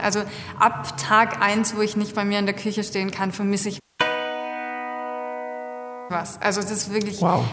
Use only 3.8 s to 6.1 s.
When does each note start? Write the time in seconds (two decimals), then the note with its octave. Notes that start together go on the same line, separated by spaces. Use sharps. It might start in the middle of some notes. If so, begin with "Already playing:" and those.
4.01 B3 D#4 B4